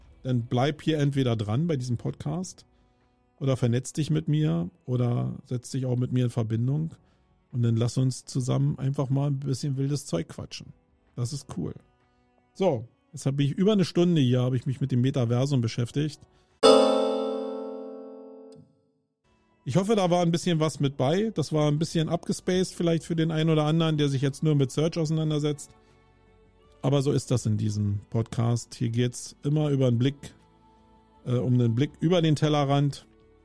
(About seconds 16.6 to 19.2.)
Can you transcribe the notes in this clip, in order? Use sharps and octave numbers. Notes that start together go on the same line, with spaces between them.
A3 C4 C#4 A4 B4 D#5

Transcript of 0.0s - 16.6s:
dann bleib hier entweder dran bei diesem Podcast oder vernetz dich mit mir oder setz dich auch mit mir in Verbindung und dann lass uns zusammen einfach mal ein bisschen wildes Zeug quatschen. Das ist cool. So, jetzt habe ich über eine Stunde hier, habe ich mich mit dem Metaversum beschäftigt.